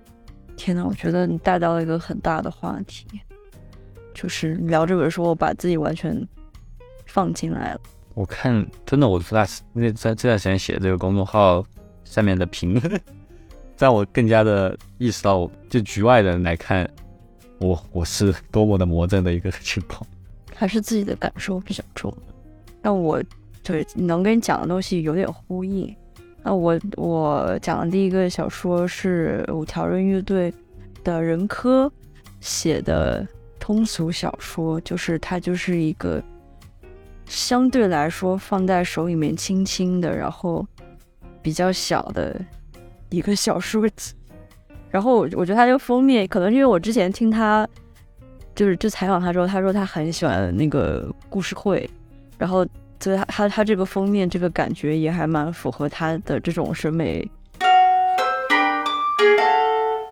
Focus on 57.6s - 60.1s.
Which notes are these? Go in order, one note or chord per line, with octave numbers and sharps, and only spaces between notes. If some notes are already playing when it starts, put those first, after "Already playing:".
F#4 F5
C5 E6
D4 A#4 G5 B5
D6
A#3 G#4 G#5
E4 F#4 A4 F5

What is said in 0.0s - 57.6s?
天呐，我觉得你带到了一个很大的话题，就是聊这本书，我把自己完全放进来了。我看，真的，我这段那在这段时间写这个公众号下面的评论，让我更加的意识到，就局外人来看，我我是多么的魔怔的一个情况。还是自己的感受比较重，但我。对，能跟你讲的东西有点呼应。那我我讲的第一个小说是五条人乐队的人科写的通俗小说，就是它就是一个相对来说放在手里面轻轻的，然后比较小的一个小说集。然后我我觉得它这个封面，可能是因为我之前听他就是就采访他之后，他说他很喜欢那个故事会，然后。所以，他他他这个封面这个感觉也还蛮符合他的这种审美